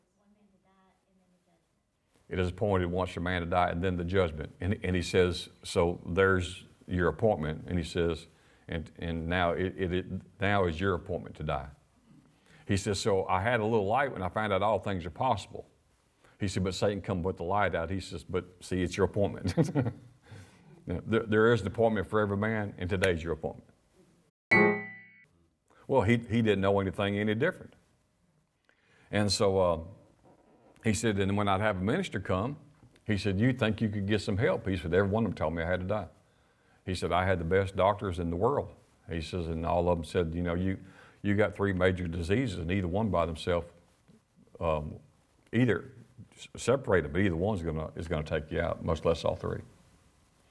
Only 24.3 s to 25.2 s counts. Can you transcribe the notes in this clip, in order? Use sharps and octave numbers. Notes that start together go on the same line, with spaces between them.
A2 F3 G#3 B6 C#7